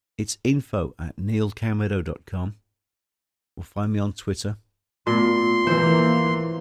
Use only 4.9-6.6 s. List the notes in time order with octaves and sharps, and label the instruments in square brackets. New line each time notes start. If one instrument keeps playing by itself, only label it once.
[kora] A#2 [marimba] A3 B3 F4 [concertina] C6
[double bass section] E3 A#3 [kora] C5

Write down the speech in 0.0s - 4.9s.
It's info at neilcamedo.com or find me on Twitter.